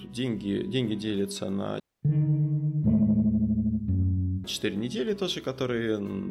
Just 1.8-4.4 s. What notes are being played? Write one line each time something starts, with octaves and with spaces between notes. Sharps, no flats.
D3 D#3
D#2 A2 G#3 A3
F#2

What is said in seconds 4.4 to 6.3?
4 недели тоже, которые